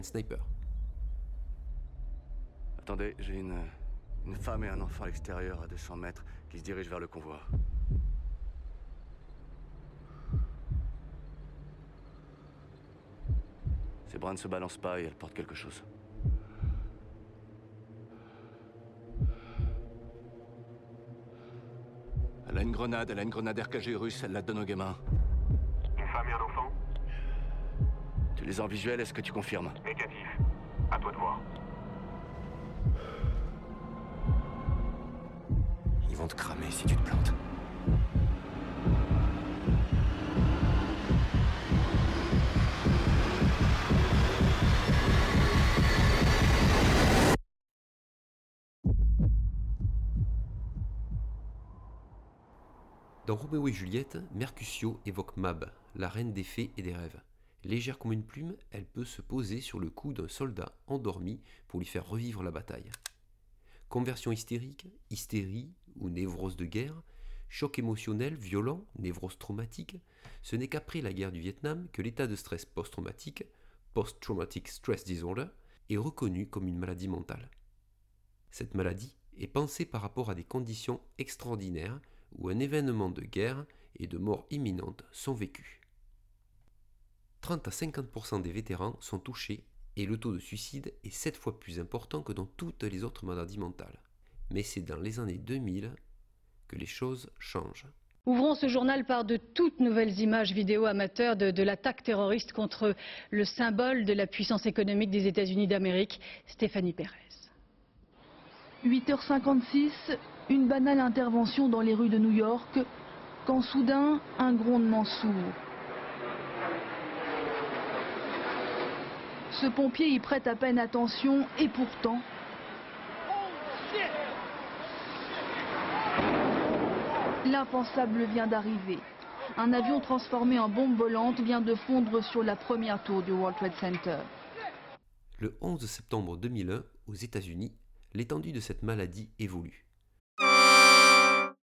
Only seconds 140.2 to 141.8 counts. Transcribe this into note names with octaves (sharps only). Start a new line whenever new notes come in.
G3 C4 C#4 D6